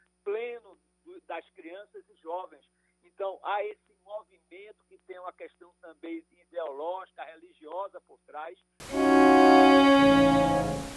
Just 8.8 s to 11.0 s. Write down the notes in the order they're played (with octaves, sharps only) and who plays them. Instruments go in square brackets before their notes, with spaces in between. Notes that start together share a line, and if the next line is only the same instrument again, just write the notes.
[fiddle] C#4 [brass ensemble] D#4 F4 F#4
[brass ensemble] A1 G#2 C#3